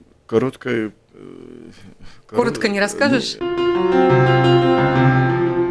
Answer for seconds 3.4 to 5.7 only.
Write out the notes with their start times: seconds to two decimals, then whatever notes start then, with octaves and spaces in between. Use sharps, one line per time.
3.41 F4
3.58 F4
3.75 F#3
3.92 C4
4.09 C3
4.26 F4
4.44 F4
4.61 C4
4.78 C#2
4.95 C3
5.12 F3
5.29 F3
5.46 F3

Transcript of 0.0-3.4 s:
короткое... Э, Коротко не расскажешь?